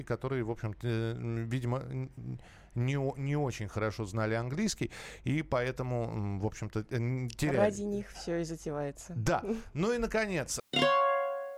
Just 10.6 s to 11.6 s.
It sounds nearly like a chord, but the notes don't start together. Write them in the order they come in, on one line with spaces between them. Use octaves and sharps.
F#5 F5 C6 C#5